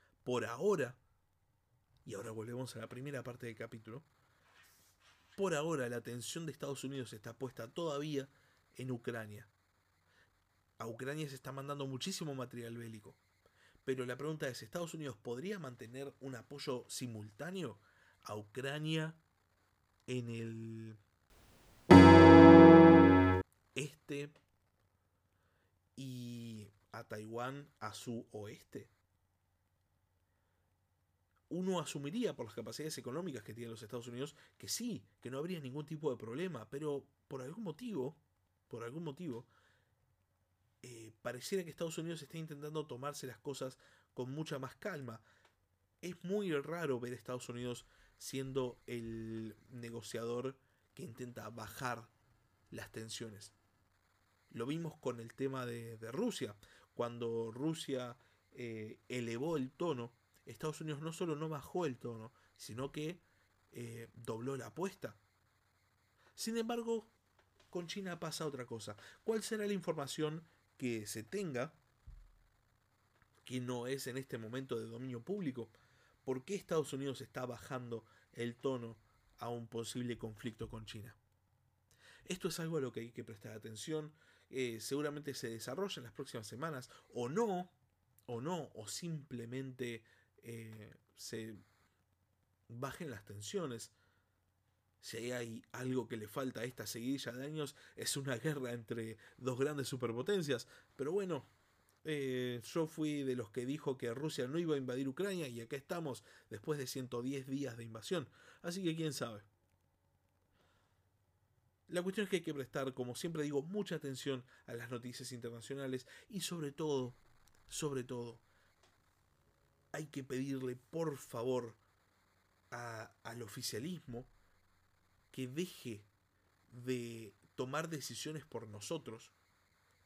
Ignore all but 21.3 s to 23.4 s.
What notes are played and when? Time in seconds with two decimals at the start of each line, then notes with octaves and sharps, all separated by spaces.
21.91 F#2 E3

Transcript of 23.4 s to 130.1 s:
este y a Taiwán a su oeste. Uno asumiría por las capacidades económicas que tienen los Estados Unidos que sí, que no habría ningún tipo de problema, pero por algún motivo, por algún motivo, eh, pareciera que Estados Unidos está intentando tomarse las cosas con mucha más calma. Es muy raro ver a Estados Unidos siendo el negociador que intenta bajar las tensiones. Lo vimos con el tema de, Rusia. Cuando Rusia eh, elevó el tono, Estados Unidos no solo no bajó el tono, sino que eh, dobló la apuesta. Sin embargo, con China pasa otra cosa. ¿Cuál será la información que se tenga que no es en este momento de dominio público? ¿Por qué Estados Unidos está bajando el tono a un posible conflicto con China? Esto es algo a lo que hay que prestar atención. Eh, seguramente se desarrolla en las próximas semanas, o no, o no, o simplemente eh, se bajen las tensiones. Si hay algo que le falta a esta seguidilla de años, es una guerra entre dos grandes superpotencias. Pero bueno, eh, yo fui de los que dijo que Rusia no iba a invadir Ucrania y acá estamos después de 110 días de invasión. Así que quién sabe. La cuestión es que hay que prestar, como siempre digo, mucha atención a las noticias internacionales y sobre todo, sobre todo, hay que pedirle por favor al oficialismo que deje de tomar decisiones por nosotros,